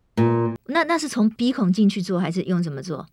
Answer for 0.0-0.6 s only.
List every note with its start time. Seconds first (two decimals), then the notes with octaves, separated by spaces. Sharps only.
0.17 A#2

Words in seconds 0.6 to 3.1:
那那是从鼻孔进去做，还是用怎么做？